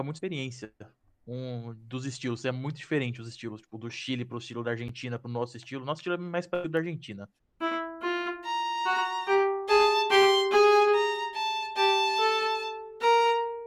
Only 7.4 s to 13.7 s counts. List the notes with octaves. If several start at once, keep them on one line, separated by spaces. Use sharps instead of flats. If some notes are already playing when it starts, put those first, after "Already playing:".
E4
F4
A#5
F#4
G4
G#4 A5
G4 C6
G#4 G#5
A#5
A5
G4 A5
A4
A#4 A#5